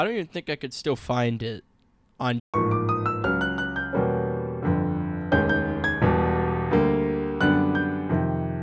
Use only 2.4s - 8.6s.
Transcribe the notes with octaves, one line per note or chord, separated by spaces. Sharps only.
A1 G#2 F3 A#3 C#6
D6
D#6
E6
C#2 C#3 F#3 F6
F#6
F#6
G6
E2 B2 G3 A#3 C#4
G1 F2 D3
F1 D#2 D#3 G#3 C#4 G6
G6
G#6
E1 E2 B2 G3
D2 D3 G3 A#3
F#2 D3 G3 B3 D4 F#6
G6
F2 C3 D#3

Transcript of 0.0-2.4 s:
don't even think I could still find it on